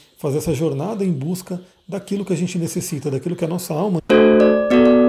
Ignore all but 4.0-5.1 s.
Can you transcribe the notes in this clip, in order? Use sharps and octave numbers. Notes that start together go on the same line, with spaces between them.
A3 D4 F#4 A4 C5
D5
B3 F#4 A4 D5
D5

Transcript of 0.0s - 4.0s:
fazer essa jornada em busca daquilo que a gente necessita, daquilo que a nossa alma